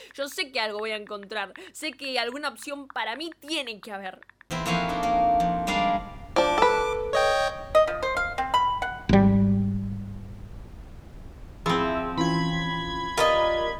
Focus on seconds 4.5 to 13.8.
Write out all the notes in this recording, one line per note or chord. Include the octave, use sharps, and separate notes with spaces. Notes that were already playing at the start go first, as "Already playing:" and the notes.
E2 C4 E4
F2 A#3 E4 F#4 F5 G#5
D4 D#4
A#3
F2
G3 G#3 D4 A#4 F5
F3 D4 D6
A4 B4
C#5 D#5 G5
D#5
F3
C5
F5
C4
B5
F#5
G#1 G3
F3 C4 E4 G#4
E3 C#4 F4 B5 G#6
F4 G4 A#4 B4 D5 D#5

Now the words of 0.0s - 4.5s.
Yo sé que algo voy a encontrar. Sé que alguna opción para mí tiene que haber.